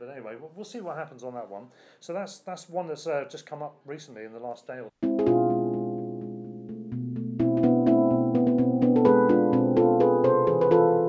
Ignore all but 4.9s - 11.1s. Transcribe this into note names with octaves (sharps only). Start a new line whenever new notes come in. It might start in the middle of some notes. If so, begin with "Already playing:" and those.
G#3 C4 E4
G#4
B2 D4 F4
G#3
G#3
G#3
G#3
A3
A3
B2
A3
B2 C4 E4
E4
B2 B3 D4
A3 C4 E4
B2
B2 B3
B3
B2 C4
B2 B3 D4
A4
G#3 G#4 B4
G#3 D4 F4
B2 C4
G#3 F4 A4
G#3 G#4 B4
C3 A4 C5
E3 G#4 B4
B4
E3 F4 A4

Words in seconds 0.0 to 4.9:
But anyway, we'll, we'll see what happens on that one. So that's that's one that's uh, just come up recently in the last day or